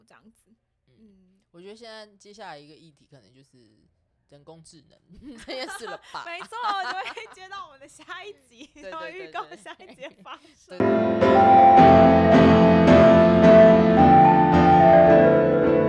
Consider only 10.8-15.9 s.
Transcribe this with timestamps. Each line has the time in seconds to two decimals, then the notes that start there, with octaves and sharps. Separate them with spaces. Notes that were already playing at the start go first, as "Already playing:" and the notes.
Already playing: A2 G3 C4 F4
11.21 A2 G3 C4 F4 C5
11.35 G5
11.58 F5
11.62 G5
11.77 F2 C3 E3 A3 C4
12.25 E5
12.31 F2 C3 E3 A3 C4 F5
12.87 E2 C3 F3 A3 E4 D5
13.42 E2 C3 F3 A3 E4 E5
13.69 F5
13.97 E2 D3 F3 G5
14.25 A5
14.52 E2 D3 F3 G5
14.66 G5
14.80 E5
14.93 D5
15.07 D3 A3 E4 D5
15.16 C5
15.25 B4
15.33 C5
15.53 B4
15.62 D3 A3 E4 C5